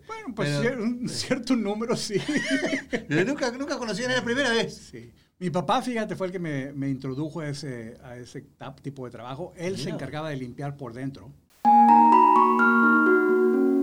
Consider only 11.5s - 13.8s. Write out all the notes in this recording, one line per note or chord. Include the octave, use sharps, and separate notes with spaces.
A#3 G#5
D#4 A#5
F#4 B5
A#3 C#6
A#3 F6
D#4
F#4
A#3
C#4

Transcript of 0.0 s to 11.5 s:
Bueno, pues pero, cier- un cierto número sí. nunca, nunca conocí a nadie la primera vez. Sí. Mi papá, fíjate, fue el que me, me introdujo a ese, a ese tipo de trabajo. Él se encargaba de limpiar por dentro.